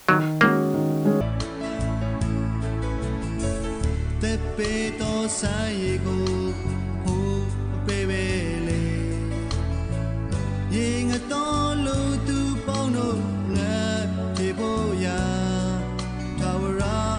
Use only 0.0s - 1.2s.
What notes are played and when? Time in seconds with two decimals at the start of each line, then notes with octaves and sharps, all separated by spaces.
0.09 D#3 F#3
0.41 G#3 A#3 C#4 F#4
0.74 D#3
1.05 G#3 C#4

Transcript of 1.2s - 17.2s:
တဲ့ပေတော်ဆိုင်ရေကိုဟိုပေပေလေရေငတော် လို့သူပေါင်းတို့ငါပြေဖို့ရာထာဝရ